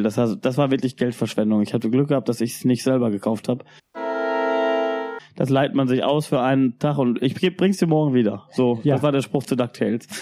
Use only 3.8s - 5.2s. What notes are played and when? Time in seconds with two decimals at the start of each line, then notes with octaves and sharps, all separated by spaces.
3.96 A3 C4 E4 A#4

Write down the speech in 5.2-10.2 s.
Das leiht man sich aus für einen Tag und ich bring- bring's dir morgen wieder. So, Ja. das war der Spruch zu DuckTales.